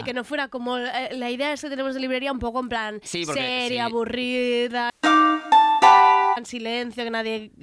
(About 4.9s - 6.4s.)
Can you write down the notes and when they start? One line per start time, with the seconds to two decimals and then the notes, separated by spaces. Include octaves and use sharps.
5.03 D#4 D#5 F5 D6
5.52 A5
5.82 G4 F#5 A5 B5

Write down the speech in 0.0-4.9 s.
que no fuera como eh, la idea es que tenemos de librería un poco en plan Sí, porque- seria, sí. aburrida,